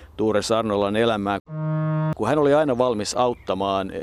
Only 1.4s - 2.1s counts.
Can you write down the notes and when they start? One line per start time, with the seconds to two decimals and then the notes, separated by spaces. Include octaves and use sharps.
1.51 D#3